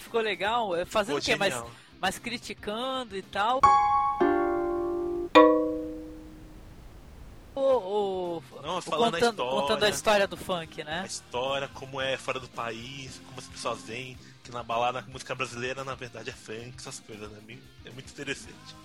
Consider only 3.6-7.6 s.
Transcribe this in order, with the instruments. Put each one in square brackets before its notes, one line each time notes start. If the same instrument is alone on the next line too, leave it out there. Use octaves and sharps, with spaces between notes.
[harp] G#5 C6 [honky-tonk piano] C#6
[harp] D4 F4 G4
[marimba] D#4 B4 C5 D#5 B5 C#6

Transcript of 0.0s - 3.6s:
Ficou legal? É, fazendo Pô, o quê? Mais, mais criticando e tal?